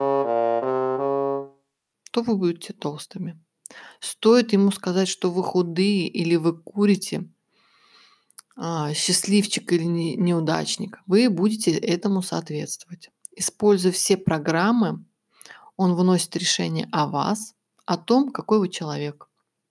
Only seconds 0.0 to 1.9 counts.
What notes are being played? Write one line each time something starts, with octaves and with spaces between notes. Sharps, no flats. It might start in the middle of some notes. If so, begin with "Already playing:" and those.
Already playing: C#3
A#2
C3
C#3